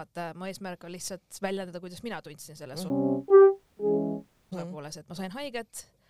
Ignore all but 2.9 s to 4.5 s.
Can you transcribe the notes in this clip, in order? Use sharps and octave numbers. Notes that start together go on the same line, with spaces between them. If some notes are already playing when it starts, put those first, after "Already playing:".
Already playing: C3 G3 C#4
G4
E3 G#3 C#4 G#4